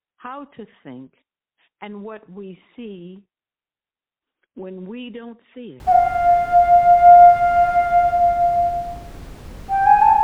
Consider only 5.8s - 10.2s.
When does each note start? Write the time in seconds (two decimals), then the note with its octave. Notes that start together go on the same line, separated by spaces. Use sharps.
5.87 F#5
5.92 F5
9.70 G5
9.86 G#5
10.02 A5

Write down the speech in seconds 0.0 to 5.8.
how to think, and what we see when we don't see